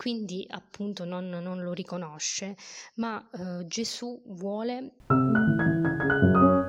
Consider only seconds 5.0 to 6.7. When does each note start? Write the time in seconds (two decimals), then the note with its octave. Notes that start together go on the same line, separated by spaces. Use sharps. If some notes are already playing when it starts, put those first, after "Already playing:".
5.10 C3 E6
5.28 A3
5.35 F#6
5.47 E3
5.59 G#6
5.66 E3
5.85 C#3 G#6
6.00 C#3 G#6
6.10 F#6
6.22 F#2
6.35 D#6
6.41 C#4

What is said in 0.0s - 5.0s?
quindi appunto non, non lo riconosce, ma eh, Gesù vuole